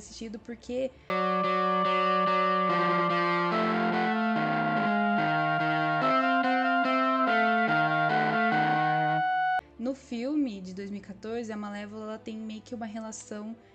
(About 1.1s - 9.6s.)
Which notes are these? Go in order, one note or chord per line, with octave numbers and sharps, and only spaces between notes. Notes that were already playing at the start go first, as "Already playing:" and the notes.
Already playing: F#3 D5
F#3
F#3
F#3
F3
F3
A3 E5
F5
A3 F#5
F5
D#3 F5
G#3
D#3
D#3
C4 E5
F5
C4 F#5
F5
C4 E5
E5
A3 F5
D#3 F5
F5
A3 F#5
F5
D#3 F#5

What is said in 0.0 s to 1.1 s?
assistido, porque